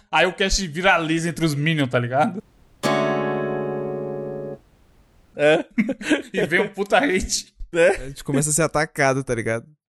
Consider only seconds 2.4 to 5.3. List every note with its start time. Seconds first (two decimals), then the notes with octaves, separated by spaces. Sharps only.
2.83 D3 G#3 A3 C#4 F#4